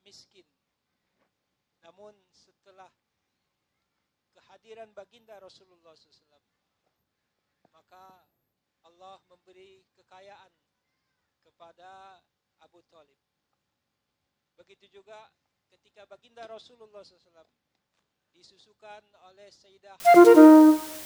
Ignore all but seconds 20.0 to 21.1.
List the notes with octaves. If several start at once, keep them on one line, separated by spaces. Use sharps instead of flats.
F5
F4
A#4
D#4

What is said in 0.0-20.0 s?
miskin. Namun setelah kehadiran baginda Rasulullah SAW, maka Allah memberi kekayaan kepada Abu Talib. Begitu juga ketika baginda Rasulullah SAW disusukan oleh Sayyidah